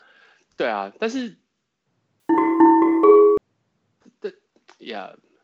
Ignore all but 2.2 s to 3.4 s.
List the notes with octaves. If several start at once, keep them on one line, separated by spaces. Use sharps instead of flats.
E4
F#4
E4
F#4
G#4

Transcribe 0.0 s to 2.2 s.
对啊，但是，